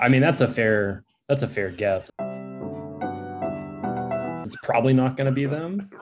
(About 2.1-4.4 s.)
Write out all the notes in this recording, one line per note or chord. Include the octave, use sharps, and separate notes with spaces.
C3 G3 C4 E5
F#2 D3 A3
G2 F#3 B3 F#5
E2 D3 G3 E5
E2 B2 G3 B3 F#5
F#5
E5
E3 B3